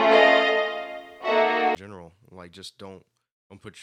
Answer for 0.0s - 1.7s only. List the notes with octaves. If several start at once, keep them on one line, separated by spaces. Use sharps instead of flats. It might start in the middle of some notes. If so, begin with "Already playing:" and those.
Already playing: A3 C#4 F4 G#4
D#5 F5
A#3 D#4 F#4 A4 E5 F#5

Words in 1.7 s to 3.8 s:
general like just don't don't put